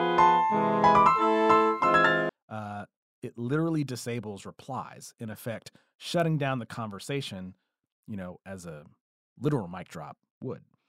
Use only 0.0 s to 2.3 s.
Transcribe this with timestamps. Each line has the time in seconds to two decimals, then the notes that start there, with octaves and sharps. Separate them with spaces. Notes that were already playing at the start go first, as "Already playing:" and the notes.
Already playing: F3 B3 F4 G#4 B4
0.18 A5 C6
0.51 C3 E3 G#3
0.84 G#5 B5
0.95 B5 D6
1.06 C6 E6
1.17 A3 E4 A4
1.49 C6 E6
1.82 E3 G#3 C4 F4 C6 E6
1.94 E6 G#6
2.04 F6 A6